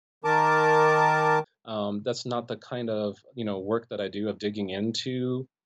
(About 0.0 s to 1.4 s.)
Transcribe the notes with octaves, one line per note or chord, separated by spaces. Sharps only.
D#3 A#4 A5 D6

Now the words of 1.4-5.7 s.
Um, that's not the kind of you know work that I do of digging into